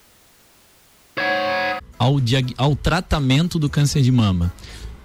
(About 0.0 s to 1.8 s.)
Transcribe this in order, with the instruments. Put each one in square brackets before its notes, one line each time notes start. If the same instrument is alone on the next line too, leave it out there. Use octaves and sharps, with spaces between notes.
[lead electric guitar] C5 F#5 [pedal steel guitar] C#5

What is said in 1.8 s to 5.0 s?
ao, ao tratamento do câncer de mama